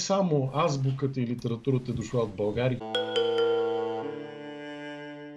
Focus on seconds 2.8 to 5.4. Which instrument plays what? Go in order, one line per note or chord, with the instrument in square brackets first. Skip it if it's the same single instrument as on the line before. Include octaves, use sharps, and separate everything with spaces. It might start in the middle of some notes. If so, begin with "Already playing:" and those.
Already playing: [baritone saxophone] A2
[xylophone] B4
A#4
A#4
[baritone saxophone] D3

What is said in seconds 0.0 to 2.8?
само азбуката и литературата е дошла от България,